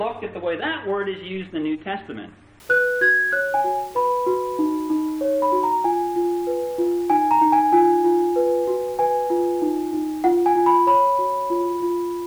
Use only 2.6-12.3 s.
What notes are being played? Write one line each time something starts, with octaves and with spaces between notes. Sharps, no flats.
B4 F#6
F#4 G#6
C#5 F#6
G#5
F#4
B4 B5
F#4
D#4
D#4
C#5
B5
F#4
A#5
F4 G#5
F4
B4
F4
D#4 G#5
A#5
D#4
G#5
F4 G#5
F4
B4
F#4
B4 G#5
F4
D#4
D#4
F4 F#5
G#5
F4
B5
C#5 B5
F#4
F4
F4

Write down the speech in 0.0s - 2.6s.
looked at the way that word is used in the New Testament.